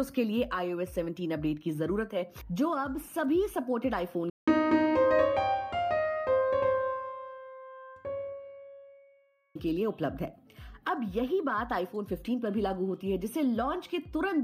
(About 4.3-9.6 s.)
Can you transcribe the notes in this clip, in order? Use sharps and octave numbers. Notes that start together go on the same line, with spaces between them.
D#4
D#4
C5
D#5
C#5
G5
F5
D#5
C5
C#5
C5
C#5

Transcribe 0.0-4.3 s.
उसके लिए iOS 17 अपडेट की ज़रूरत है, जो अब सभी सपोर्टेड आईफोन